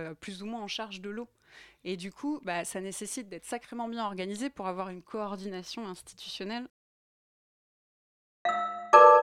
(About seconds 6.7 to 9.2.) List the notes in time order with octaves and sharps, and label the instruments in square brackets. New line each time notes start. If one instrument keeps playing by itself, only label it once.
[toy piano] F5 E6
A#4 B4 D5 A5 D6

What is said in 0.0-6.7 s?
plus ou moins en charge de l'eau. Et du coup, bah, ça nécessite d'être sacrément bien organisé pour avoir une coordination institutionnelle